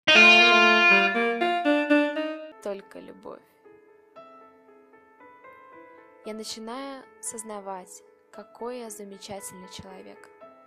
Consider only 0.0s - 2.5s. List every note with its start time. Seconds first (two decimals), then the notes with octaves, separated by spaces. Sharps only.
0.08 D#4
0.15 A3 F4
0.41 A#3
0.52 A3
0.91 G3
1.15 A#3
1.41 F4
1.65 D4
1.90 D4
2.16 D#4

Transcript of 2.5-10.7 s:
только любовь. я начинаю сознавать, какой я замечательный человек.